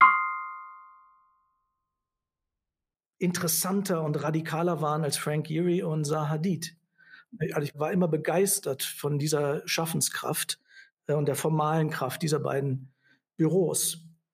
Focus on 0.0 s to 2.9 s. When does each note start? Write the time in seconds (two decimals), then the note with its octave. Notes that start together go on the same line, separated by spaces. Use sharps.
0.01 C6 C#6 D#6 F6 C7